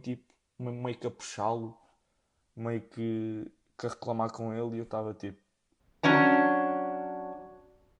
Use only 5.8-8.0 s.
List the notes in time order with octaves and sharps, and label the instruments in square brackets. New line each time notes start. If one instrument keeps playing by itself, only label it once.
[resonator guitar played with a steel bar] F#3 C#4 D4 A#5